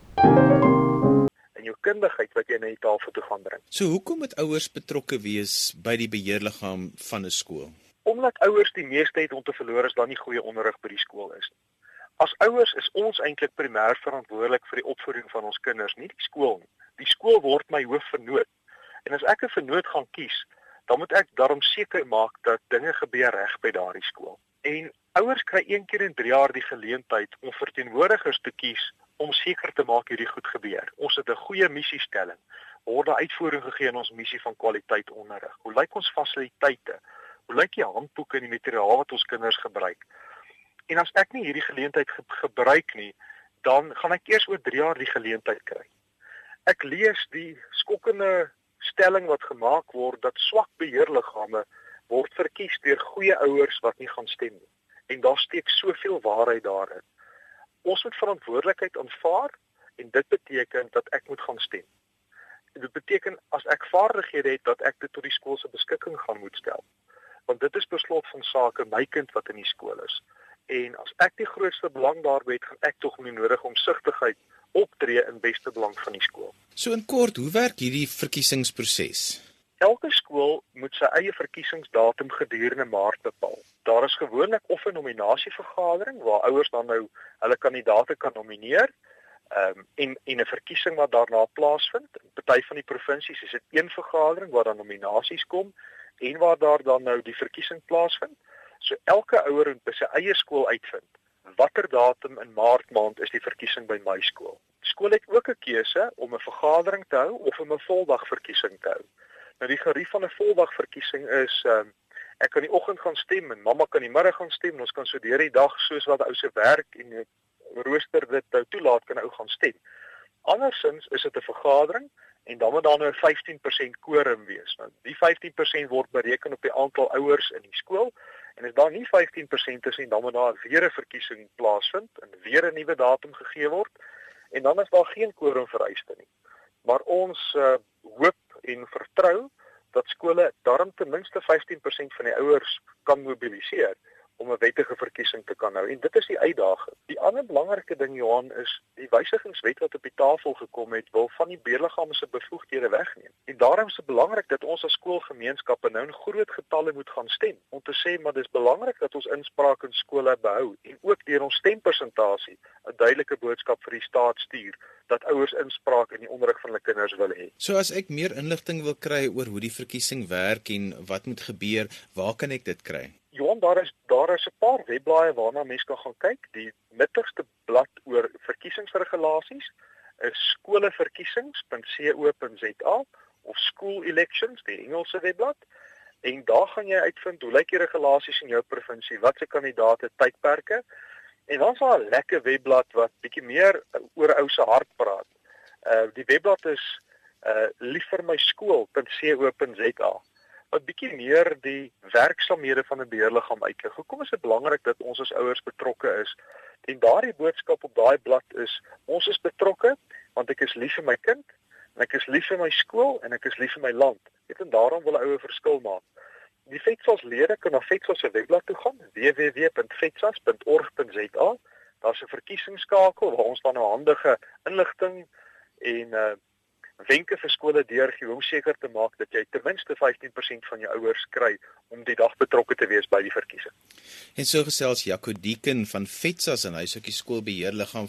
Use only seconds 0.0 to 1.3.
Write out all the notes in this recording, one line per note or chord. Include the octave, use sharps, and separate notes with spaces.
G5
C3 D#3 A#3 G#5
C5
C#5
C3 D#3 A#3 C6
C#3 G#3 C4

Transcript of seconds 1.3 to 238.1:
en jou kundigheid wat jy na die tafel toe gaan bring. So hoekom moet ouers betrokke wees by die beheerliggaam van 'n skool? Omdat ouers die meeste het om te verloor as daar nie goeie onderrig by die skool is nie. As ouers is ons eintlik primêr verantwoordelik vir die opvoeding van ons kinders, nie die skool nie. Die skool word my hoofvernoot. En as ek 'n vernoot gaan kies, dan moet ek daarom seker maak dat dinge gebeur reg by daardie skool. En ouers kry een keer in 3 jaar die geleentheid om verteenwoordigers te kies om seker te maak hierdie goed gebeur. Ons het 'n goeie missiestelling. Word daar uitvoering gegee aan ons missie van kwaliteit onderrig? Hoe lyk ons fasiliteite? Hoe lyk die handboeke en die materiaal wat ons kinders gebruik? En as ek nie hierdie geleentheid ge gebruik nie, dan gaan ek eers oor 3 jaar die geleentheid kry. Ek lees die skokkende stelling wat gemaak word dat swak beheerliggame word verkies deur goeie ouers wat nie gaan stem nie. En daar steek soveel waarheid daarin. Ons moet verantwoordelikheid aanvaar en dit beteken dat ek moet gaan stem. Dit beteken as ek vaardighede het dat ek dit tot die skool se beskikking gaan moet stel. Want dit is beslot van sake my kind wat in die skool is. En as ek die grootste belang daarby het, gaan ek tog nie nodig omsigtigheid optree in beste belang van die skool. So in kort, hoe werk hierdie verkiesingsproses? Elke skool moet sy eie verkiesingsdatum gedurende Maart bepaal. Daar is gewoonlik of 'n nominasievergadering waar ouers dan nou hulle kandidaate kan nomineer, ehm um, en en 'n verkiesing wat daarna plaasvind. In party van die provinsies is dit een vergadering waar dan nominasies kom en waar daar dan nou die verkiesing plaasvind. So elke ouer moet by sy eie skool uitvind watter datum in Maart maand is die verkiesing by my skool. Skool het ook 'n keuse om 'n vergadering te hou of om 'n voldag verkiesing te hou. Nou die gerief van 'n voldag verkiesing is ehm um, ek kan die oggend gaan stem en mamma kan die middag gaan stem en ons kan so deur die dag soos wat ou se werk en die rooster dit nou toelaat kan ou gaan stem. Andersins is dit 'n vergadering en dan moet daar nou 15% quorum wees. Nou die 15% word bereken op die aantal ouers in die skool en as daar nie 15% is nie dan moet daar weer 'n verkiesing plaasvind en weer 'n nuwe datum gegee word en dan is daar geen quorum vereiste nie. Maar ons uh, hoop en vertrou dat skole darm ten minste 15% van die ouers kan mobiliseer om 'n wettige verkiesing te kan hou. En dit is die uitdaging. Die ander belangrike ding Johan is die wysigingswet wat op die tafel gekom het wil van die beheerliggame se bevoegdhede wegneem. En daarom is dit belangrik dat ons as skoolgemeenskappe nou in groot getalle moet gaan stem om te sê maar dis belangrik dat ons inspraak in skole behou en ook deur ons stempersentasie 'n duidelike boodskap vir die staat stuur dat ouers inspraak in die onderrig van hulle kinders wil hê. So as ek meer inligting wil kry oor hoe die verkiesing werk en wat moet gebeur, waar kan ek dit kry? Johan, daar is daar is 'n paar webblaaie waarna mense kan gaan kyk. Die nuttigste blad oor verkiesingsregulasies is skoleverkiesings.co.za of school elections, die Engelse webblad. En daar gaan jy uitvind hoe lyk die regulasies in jou provinsie, wat se kandidaate tydperke. En dan is daar 'n lekker webblad wat bietjie meer oor ou se hart praat. Uh die webblad is uh liefvermyskool.co.za wat bietjie meer die werksamehede van 'n beheerliggaam uitlig. Hoekom is dit belangrik dat ons as ouers betrokke is? En daardie boodskap op daai blad is ons is betrokke want ek is lief vir my kind en ek is lief vir my skool en ek is lief vir my land. Dit en daarom wil 'n ouer verskil maak. Die FETSAS lede kan na FETSAS se webblad toe gaan www.fetsas.org.za. Daar's 'n verkiesingsskakel waar ons dan nou handige inligting en uh wenke vir skole deurgee om seker te maak dat jy ten minste 15% van jou ouers kry om die dag betrokke te wees by die verkiesing. En so gesels Jaco Dieken van Fetsas en hy's ook die skoolbeheerliggaam